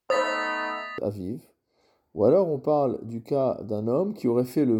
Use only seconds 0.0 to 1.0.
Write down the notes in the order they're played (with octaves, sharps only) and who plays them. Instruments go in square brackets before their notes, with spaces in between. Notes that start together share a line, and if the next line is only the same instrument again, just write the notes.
[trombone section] A3 B3 D#4 [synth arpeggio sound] C5 B5 [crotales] D#6 A6 B6